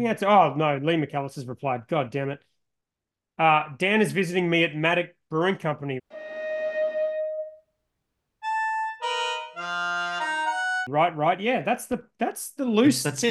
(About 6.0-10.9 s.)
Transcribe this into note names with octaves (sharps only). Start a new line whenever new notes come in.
D#5
A5
A#4 B4 D#5
F3 F5
D#4 A#5
F#5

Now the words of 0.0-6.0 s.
We answer. Oh no, Lee McAllister's replied. God damn it. Uh, Dan is visiting me at Maddock Brewing Company.